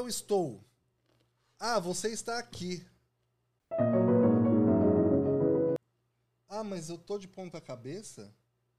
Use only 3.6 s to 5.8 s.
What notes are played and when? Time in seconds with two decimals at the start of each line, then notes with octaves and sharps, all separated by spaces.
3.71 E5
3.78 A#2 D#5
3.93 F#3 C#5
4.08 A#2 B4
4.23 G#2 C#5
4.38 G#2
4.45 C#5
4.52 G#2
4.67 F#2 E5
4.81 G#3 D#5
4.96 E3 D#5
5.11 C#3 C#5
5.25 C#3 D#5
5.40 E3 B4
5.55 C#3 B4